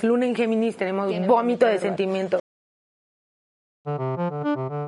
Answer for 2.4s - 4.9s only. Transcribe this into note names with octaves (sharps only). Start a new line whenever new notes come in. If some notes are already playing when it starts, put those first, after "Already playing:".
D3
C3
F3
D3
D4
C3
D3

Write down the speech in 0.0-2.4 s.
luna en Géminis tenemos vómito, de sentimiento,